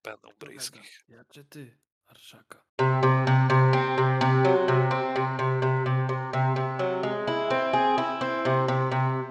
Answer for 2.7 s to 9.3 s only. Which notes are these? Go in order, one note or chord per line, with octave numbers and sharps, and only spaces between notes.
C3
C3
C3
C3
C4
C3
C3
F#3
C3
C4
C3
C3
C3
C3
C3
C3
C3
F#3
G#3
E4
C4
G#4
E4
C4
C3
C3
C3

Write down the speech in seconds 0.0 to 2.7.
pen umbryjskich. Ja czy ty, Arszaka?